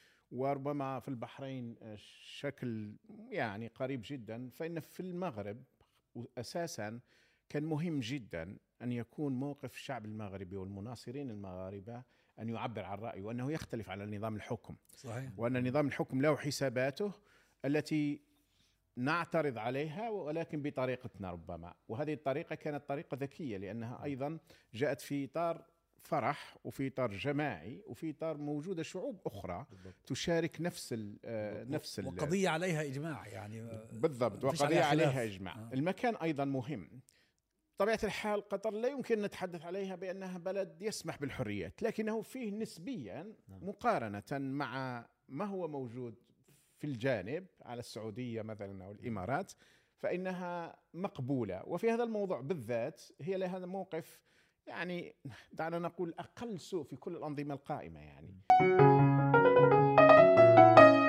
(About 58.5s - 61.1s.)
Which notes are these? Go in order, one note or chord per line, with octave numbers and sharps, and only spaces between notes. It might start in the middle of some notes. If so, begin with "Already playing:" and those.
Already playing: F#5
F#3
C#3 G#4
C#3
C#4
F#3 A#4
B4
C#3 B4
A#4
G#4
C#3
C#4 D#5
D#5
F#3 E5
A#2 E5
E4 F#5
C#4 D#5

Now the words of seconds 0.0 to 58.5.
وربما في البحرين شكل يعني قريب جدا. فإن في المغرب أساسا كان مهم جدا أن يكون موقف الشعب المغربي والمناصرين المغاربة أن يعبر عن رأيه وأنه يختلف على نظام الحكم. صحيح. وأن نظام الحكم له حساباته التي نعترض عليها ولكن بطريقتنا ربما. وهذه الطريقة كانت طريقة ذكية لأنها أيضا جاءت في إطار فرح وفي إطار جماعي وفي إطار موجودة شعوب أخرى بالضبط. تشارك نفس ال نفس وقضية عليها إجماع يعني بالضبط. وقضية عليها إجماع. آه. المكان أيضا مهم. طبيعة الحال قطر لا يمكن نتحدث عليها بأنها بلد يسمح بالحريات لكنه فيه نسبيا نعم. مقارنة مع ما هو موجود في الجانب على السعودية مثلا أو الإمارات فإنها مقبولة. وفي هذا الموضوع بالذات هي لها موقف يعني دعنا نقول أقل سوء في كل الأنظمة القائمة يعني